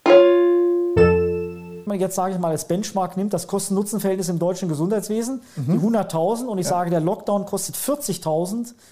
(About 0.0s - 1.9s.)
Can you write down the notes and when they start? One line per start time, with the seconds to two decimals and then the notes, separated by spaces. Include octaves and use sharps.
0.06 F4 C#5
0.96 F2 A4 E7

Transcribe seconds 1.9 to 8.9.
man jetzt, sage ich mal, als Benchmark nimmt, das Kosten-Nutzen-Verhältnis im deutschen Gesundheitswesen, mhm. die 100.000 und ich ja. sage, der Lockdown kostet 40.000